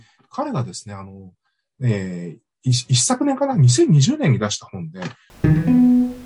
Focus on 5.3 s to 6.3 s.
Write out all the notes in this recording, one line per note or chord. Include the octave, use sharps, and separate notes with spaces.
D#3
E3
B3